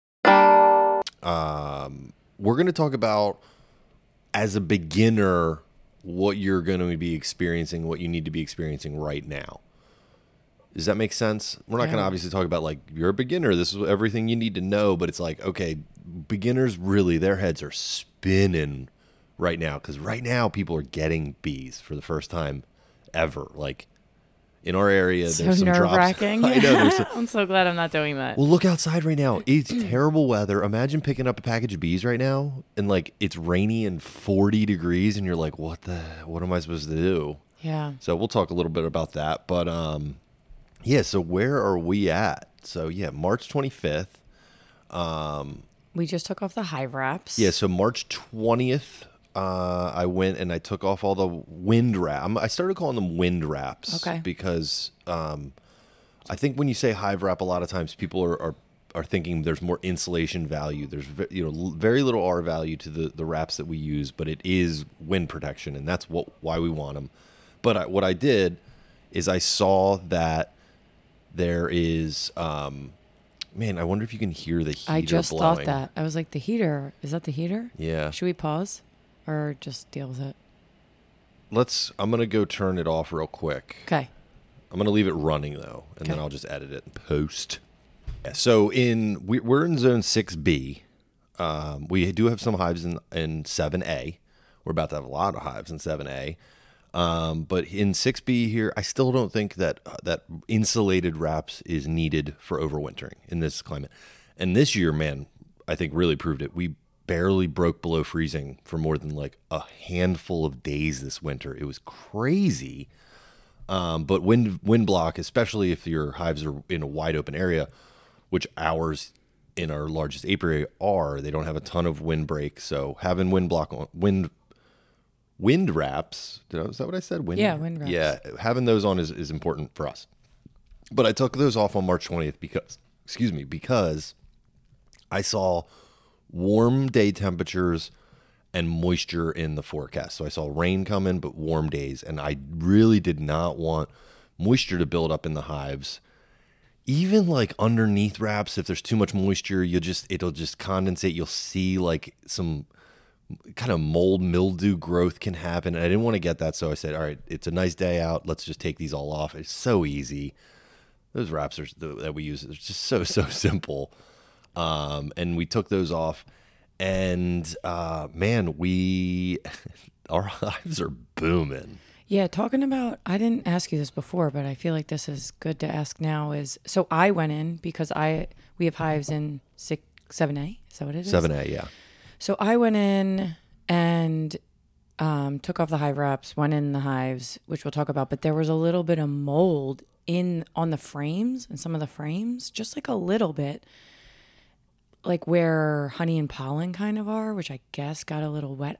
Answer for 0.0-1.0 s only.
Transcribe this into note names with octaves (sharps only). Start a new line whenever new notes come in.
G3 A#3 D4